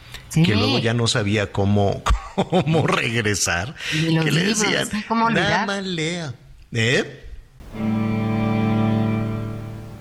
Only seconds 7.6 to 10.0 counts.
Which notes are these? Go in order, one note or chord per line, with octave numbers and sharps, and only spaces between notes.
A2 D3 G3